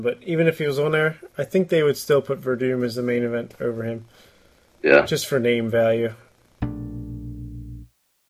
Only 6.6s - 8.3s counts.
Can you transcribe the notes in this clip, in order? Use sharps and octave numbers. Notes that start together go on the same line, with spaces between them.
A#1 B2 A3 D4